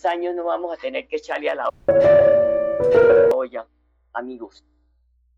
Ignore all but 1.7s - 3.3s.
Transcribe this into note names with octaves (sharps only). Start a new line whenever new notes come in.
C#5
D5
C#5
B4
A#4
C#5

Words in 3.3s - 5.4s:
olla, amigos.